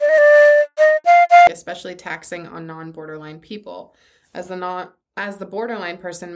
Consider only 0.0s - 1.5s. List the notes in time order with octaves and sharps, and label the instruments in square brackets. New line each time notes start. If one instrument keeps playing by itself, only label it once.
[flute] D5
D#5
D5
D#5
F5
F5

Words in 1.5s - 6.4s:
especially taxing on non borderline people, as the, non- as the borderline person